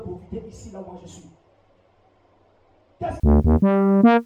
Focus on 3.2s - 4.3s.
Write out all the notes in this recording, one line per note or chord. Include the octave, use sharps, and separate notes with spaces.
D2
D#2
G3
A#3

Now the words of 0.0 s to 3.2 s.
profiter ici, là où je suis? Qu'est-ce